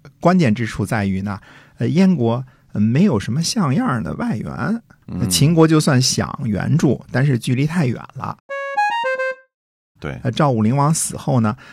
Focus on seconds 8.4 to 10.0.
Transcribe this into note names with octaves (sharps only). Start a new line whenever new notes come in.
C#5
G#5
A#5
C5
C5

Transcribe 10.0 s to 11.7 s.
对，赵武灵王死后呢，